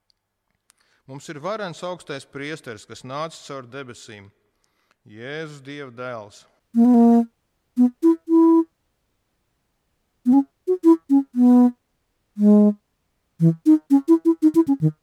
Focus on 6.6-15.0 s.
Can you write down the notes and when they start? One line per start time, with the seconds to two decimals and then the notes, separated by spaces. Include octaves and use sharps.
6.75 A#3
6.85 B3
6.94 A#3
7.77 B3
8.03 E4
8.29 E4
10.26 B3
10.33 C#4
10.68 F#4
10.84 E4
11.10 C#4
11.35 B3
12.38 G#3
13.40 E3
13.66 D#4
13.91 C#4
14.08 E4
14.25 E4
14.42 D#4
14.55 E4
14.68 C#4
14.81 D#3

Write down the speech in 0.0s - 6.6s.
Mums ir varens augstais priesteris, kas nāca caur debesīm. Jēzus Dieva dēls.